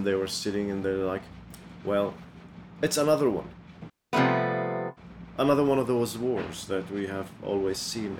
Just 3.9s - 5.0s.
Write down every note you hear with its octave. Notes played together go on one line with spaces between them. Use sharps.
C3 F3 G3 A3 B3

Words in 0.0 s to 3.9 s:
they were sitting and they're like, "Well, it's another one,